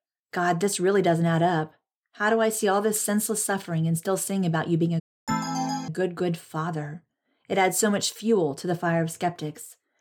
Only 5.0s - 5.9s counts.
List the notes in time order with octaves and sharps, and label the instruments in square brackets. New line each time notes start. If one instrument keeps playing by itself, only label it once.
[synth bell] E3 A3 C4 A5
G#5
G5
G#5